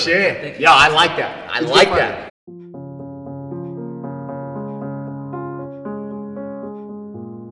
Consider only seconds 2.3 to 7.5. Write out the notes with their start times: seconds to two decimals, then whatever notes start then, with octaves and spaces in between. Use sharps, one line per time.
2.47 F3
2.74 C#3
2.99 C#3
3.26 C#3
3.51 F3
3.77 A#3
4.04 C#3
4.29 C#3
4.55 G#3
4.81 C#3
5.07 C#3
5.33 F4
5.59 C#4
5.85 G#3
6.11 G#3
6.36 C#4
6.62 G#3
6.89 G#3
7.14 A#2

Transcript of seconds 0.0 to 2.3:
shit. think Yo, I like that. I He's like that.